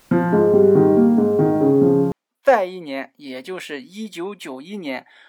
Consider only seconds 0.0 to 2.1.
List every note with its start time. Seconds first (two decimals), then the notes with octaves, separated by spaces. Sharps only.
0.11 F3
0.32 G#2
0.53 G3
0.75 D#3
0.96 A#3
1.18 G#2
1.39 D#3
1.60 C#3
1.81 F3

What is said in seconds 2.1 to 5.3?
再一年，也就是一九九一年，